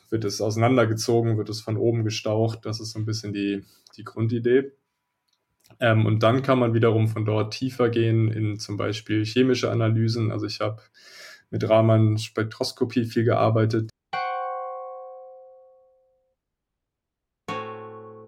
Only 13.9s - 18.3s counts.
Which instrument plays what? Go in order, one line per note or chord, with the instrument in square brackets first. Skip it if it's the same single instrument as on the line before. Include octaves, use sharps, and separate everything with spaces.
[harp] C5 F#5 G5 C#6
[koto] A2 A3 C4 F#4 C#5 G#5